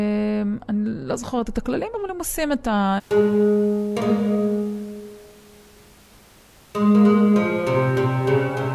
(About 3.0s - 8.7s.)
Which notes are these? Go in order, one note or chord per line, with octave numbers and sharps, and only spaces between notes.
G#3
A#3
G#3
G#3
A#3
G#3
F3
C3
C3
C#3
C3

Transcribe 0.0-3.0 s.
אני לא זוכרת את הכללים, אבל הם עושים את ה...